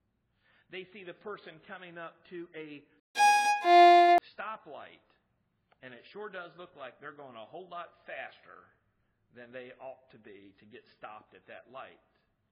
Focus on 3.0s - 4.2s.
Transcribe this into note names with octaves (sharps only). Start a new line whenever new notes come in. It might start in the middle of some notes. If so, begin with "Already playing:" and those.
G#5
F4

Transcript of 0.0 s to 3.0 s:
They see the person coming up to a